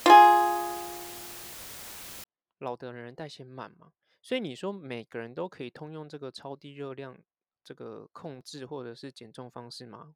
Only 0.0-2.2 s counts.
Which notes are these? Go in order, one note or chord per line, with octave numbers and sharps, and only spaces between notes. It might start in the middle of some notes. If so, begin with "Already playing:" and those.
F4 G#4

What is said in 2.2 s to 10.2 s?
老的人代谢慢嘛。所以你说每个人都可以通用这个超低热量这个控制或者是减重方式吗？